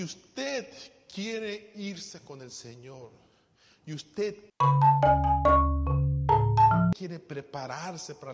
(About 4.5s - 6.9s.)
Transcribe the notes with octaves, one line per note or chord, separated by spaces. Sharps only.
C#3 B5
A5
D2 G#5
G#5
D2 C#6
C#3
A2 A#5
A5
F3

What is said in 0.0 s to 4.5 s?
usted quiere irse con el Señor y usted